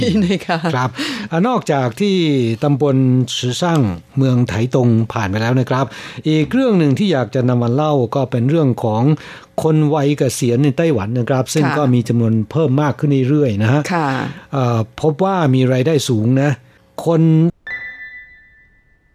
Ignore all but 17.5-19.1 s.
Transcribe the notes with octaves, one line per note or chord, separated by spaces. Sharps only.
A6 B6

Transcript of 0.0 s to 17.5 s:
นะคะครับนอกจากที่ตำบลสือสร้างเมืองไถตรงผ่านไปแล้วนะครับอีกเรื่องหนึ่งที่อยากจะนำมาเล่าก็เป็นเรื่องของคนวัยเกษียณในไต้หวันนะครับ ซึ่งก็มีจำนวนเพิ่มมากขึ้นเรื่อยๆนะฮะพบว่ามีรายได้สูงนะคน